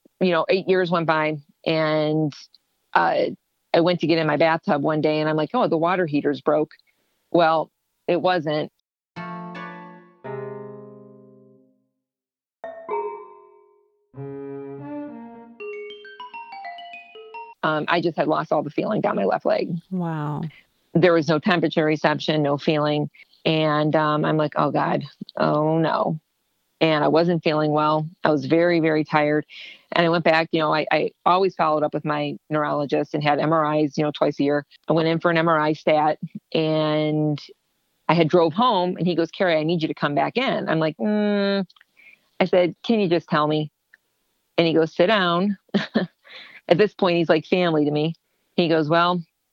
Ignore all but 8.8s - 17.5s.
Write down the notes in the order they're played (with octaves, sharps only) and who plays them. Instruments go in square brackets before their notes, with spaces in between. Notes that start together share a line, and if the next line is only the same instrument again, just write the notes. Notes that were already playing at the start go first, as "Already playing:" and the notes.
[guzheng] F3 A3
B4 C#5 D5 G#5 A5
[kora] C3 G#3
[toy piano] E5
F#4 G#4 A#5
[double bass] C#3
D4
A#3
[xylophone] G#4
C#7
G7
G6
B5
A#5
G5
F5
F#7
D#7
A4
A#5